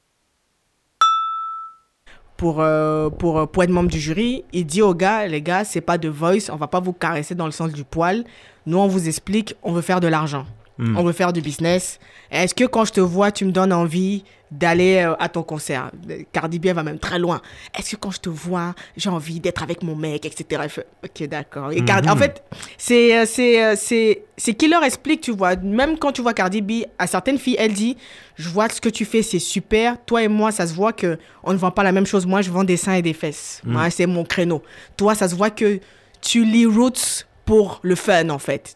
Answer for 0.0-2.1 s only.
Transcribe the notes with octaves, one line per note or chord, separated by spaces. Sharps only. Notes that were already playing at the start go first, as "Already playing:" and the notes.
E6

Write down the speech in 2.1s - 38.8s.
pour, euh, pour, euh, pour être membre du jury. Il dit aux gars, les gars, c'est pas de voice, on va pas vous caresser dans le sens du poil. Nous, on vous explique, on veut faire de l'argent. Hmm. On veut faire du business. Est-ce que quand je te vois, tu me donnes envie d'aller euh, à ton concert? Cardi B va même très loin. Est-ce que quand je te vois, j'ai envie d'être avec mon mec, etc. Ok, d'accord. Et Cardi- En Mhm. fait, c'est, euh, c'est, euh, c'est, c'est qui leur explique, tu vois. Même quand tu vois Cardi B, à certaines filles, elle dit, je vois ce que tu fais, c'est super. Toi et moi, ça se voit que on ne vend pas la même chose. Moi, je vends des seins et des fesses. Mhm. Moi, c'est mon créneau. Toi, ça se voit que tu lis Roots pour le fun, en fait.